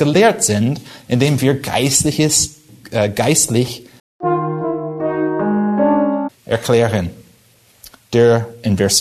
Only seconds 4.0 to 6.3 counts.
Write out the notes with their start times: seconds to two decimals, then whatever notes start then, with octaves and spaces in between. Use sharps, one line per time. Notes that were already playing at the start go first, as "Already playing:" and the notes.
4.23 D#3 F4
4.61 D#3 E4
5.00 D#4 F#4
5.39 G#3
5.77 C#4 D4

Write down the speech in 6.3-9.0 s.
erklären. Der in Vers